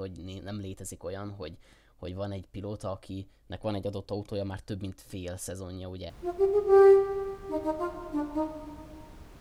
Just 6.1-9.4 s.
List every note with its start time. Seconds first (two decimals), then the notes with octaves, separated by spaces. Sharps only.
6.24 F4
6.38 G4
6.52 G#4
6.67 G4
7.49 D#4
7.64 D#4
7.78 F4
8.12 D4
8.33 D#4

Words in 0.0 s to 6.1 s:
hogy nem létezik olyan, hogy hogy van egy pilóta, akinek van egy adott autója, már több mint fél szezonja ugye